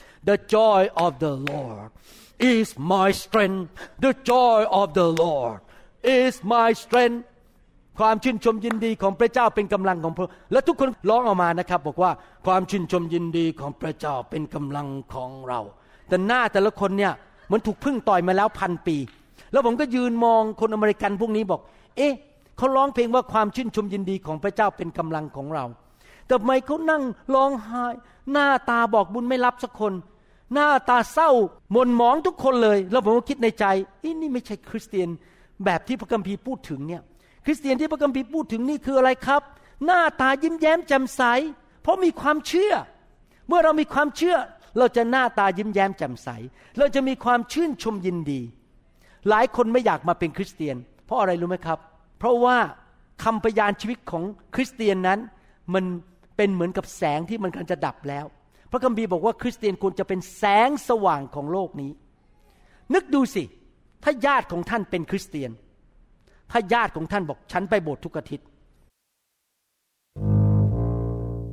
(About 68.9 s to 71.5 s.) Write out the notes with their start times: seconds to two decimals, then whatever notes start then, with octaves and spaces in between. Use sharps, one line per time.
70.19 G#1
70.74 A#1